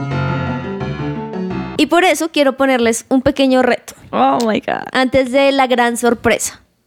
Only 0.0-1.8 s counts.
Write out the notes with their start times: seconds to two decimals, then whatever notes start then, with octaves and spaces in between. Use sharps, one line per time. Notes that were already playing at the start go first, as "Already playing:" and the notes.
Already playing: C#3
0.11 F#1
0.28 F2
0.47 B3
0.64 G3
0.80 D2
0.99 D3
1.15 A3
1.33 F#3
1.50 C2